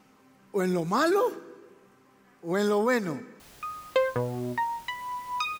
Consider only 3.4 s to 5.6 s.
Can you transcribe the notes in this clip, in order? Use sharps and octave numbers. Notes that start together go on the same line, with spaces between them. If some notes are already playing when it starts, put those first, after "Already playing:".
D#6
C5
B2
A#5
B5
D#6